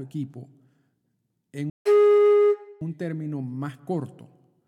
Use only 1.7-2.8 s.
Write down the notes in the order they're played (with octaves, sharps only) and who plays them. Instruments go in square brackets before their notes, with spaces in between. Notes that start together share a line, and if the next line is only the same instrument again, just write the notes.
[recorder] G#4